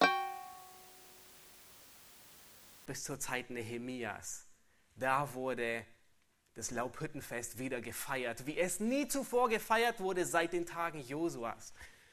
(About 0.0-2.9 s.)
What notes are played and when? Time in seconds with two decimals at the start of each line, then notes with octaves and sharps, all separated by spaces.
0.01 F#4 G5